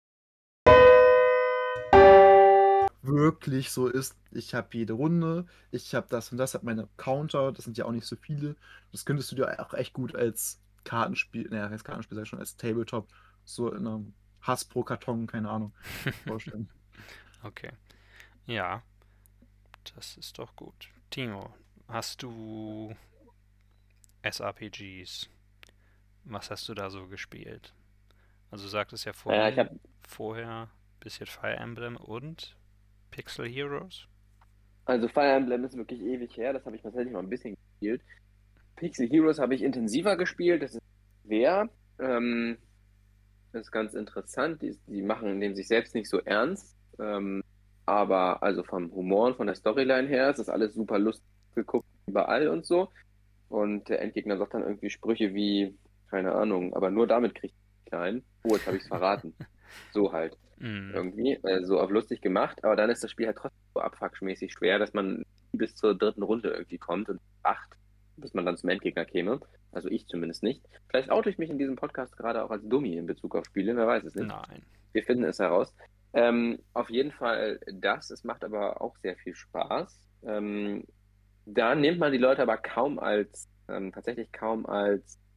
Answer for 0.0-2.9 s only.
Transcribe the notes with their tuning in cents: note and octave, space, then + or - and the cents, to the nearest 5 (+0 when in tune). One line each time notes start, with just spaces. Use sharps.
B4 +30 D#5 -20
G4 +0 D5 -30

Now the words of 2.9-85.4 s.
wirklich so ist, ich habe jede Runde, ich habe das und das, habe meine Counter, das sind ja auch nicht so viele. Das könntest du dir auch echt gut als Kartenspiel, naja, als Kartenspiel sag ich schon, als Tabletop, so in einem Hasbro-Karton, keine Ahnung, vorstellen. Okay. Ja. Das ist doch gut. Timo, hast du SRPGs? Was hast du da so gespielt? Also du sagtest ja vorhin, Naja, ich habe vorher bisschen Fire Emblem und Pixel Heroes. Also Fire Emblem ist wirklich ewig her, das habe ich tatsächlich mal ein bisschen gespielt. Pixel Heroes habe ich intensiver gespielt, das ist schwer. Ähm, das ist ganz interessant, die, die machen nehmen sich selbst nicht so ernst. Ähm, aber also vom Humor und von der Storyline her ist das alles super lustig geguckt, überall und so. Und der Endgegner sagt dann irgendwie Sprüche wie, keine Ahnung, aber nur damit kriegt ich klein. Oh, jetzt habe ich es verraten. So halt Mm, irgendwie, äh, so auf lustig gemacht, aber dann ist das Spiel halt trotzdem so abfuckmäßig schwer, dass man bis zur dritten Runde irgendwie kommt und acht, bis man dann zum Endgegner käme. Also ich zumindest nicht. Vielleicht oute ich mich in diesem Podcast gerade auch als Dummy in Bezug auf Spiele, wer weiß es nicht. Nein. Wir finden es heraus. Ähm, auf jeden Fall das, es macht aber auch sehr viel Spaß. Ähm, da nimmt man die Leute aber kaum als, ähm, tatsächlich kaum als,